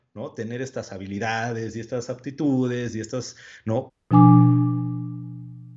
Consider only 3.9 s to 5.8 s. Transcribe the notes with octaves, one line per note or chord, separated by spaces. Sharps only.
B2 F3 D4 G#5 D6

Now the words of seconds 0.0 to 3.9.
¿no? tener estas habilidades y estas aptitudes y estos ¿no?